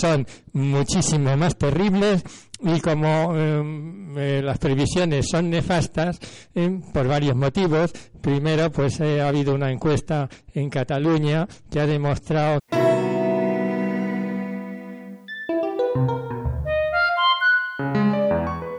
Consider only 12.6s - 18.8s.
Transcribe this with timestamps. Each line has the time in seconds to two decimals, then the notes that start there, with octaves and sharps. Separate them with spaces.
12.72 C3 D#3 G3 B3 E4 F#4
15.28 A6
15.49 E4
15.63 G4
15.79 B4
15.95 C3
16.08 A#4
16.30 B2
16.45 D2
16.65 D#5
16.92 F5
17.17 C6
17.41 F#6
17.79 C#3
17.95 G#3
18.13 D5
18.31 E2
18.47 C#6
18.62 B4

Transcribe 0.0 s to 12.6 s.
son muchísimo más terribles y como em, eh, las previsiones son nefastas em, por varios motivos, primero pues eh, ha habido una encuesta en Cataluña que ha demostrado